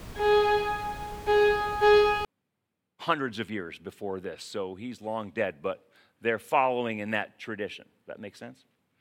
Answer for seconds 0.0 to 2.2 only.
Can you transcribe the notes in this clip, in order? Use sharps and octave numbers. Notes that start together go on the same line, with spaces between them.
G#4
G#4
G#4